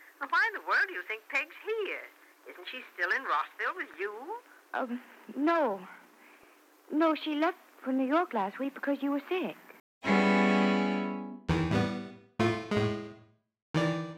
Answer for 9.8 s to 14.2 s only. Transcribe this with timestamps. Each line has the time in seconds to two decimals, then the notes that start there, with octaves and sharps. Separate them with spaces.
10.03 G3 B3 C#4 E4 G#4
11.49 E2 D#3 E3
11.71 A2 G3 B3
12.39 A2 A3 F4
12.71 A2 G#3
13.74 D#3 E3 D5